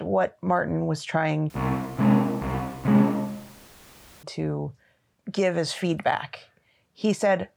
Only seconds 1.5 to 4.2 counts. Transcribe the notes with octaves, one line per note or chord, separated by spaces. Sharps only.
C2
C3 G#3
C2
C3 G#3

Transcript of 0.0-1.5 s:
what Martin was trying